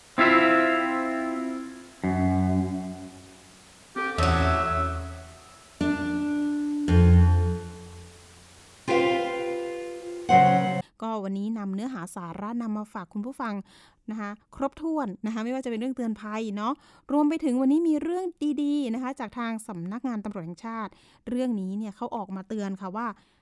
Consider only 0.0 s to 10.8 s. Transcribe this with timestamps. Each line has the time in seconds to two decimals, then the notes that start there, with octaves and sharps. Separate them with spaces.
0.18 C4 E4 F4 E5
2.04 F#2
3.96 C4 G4 A4 D6
4.18 E2 A2 F#3 C#4 C#5 E5 D#6
5.81 D4
6.88 F2
8.88 F4 G4 B4 C5 F5
10.29 C#3 F#3 C5 F#5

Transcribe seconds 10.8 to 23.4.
ก็วันนี้นำเนื้อหาสาระนำมาฝากคุณผู้ฟังนะคะครบถ้วนนะคะไม่ว่าจะเป็นเรื่องเตือนภัยเนาะรวมไปถึงวันนี้มีเรื่องดีๆนะคะจากทางสำนักงานตำรวจแห่งชาติเรื่องนี้เนี่ยเขาออกมาเตือนค่ะว่า